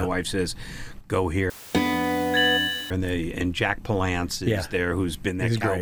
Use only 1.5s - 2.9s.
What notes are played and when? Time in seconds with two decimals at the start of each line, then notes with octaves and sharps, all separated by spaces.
1.75 F2 B3 D4
2.34 G#6 A6 F#7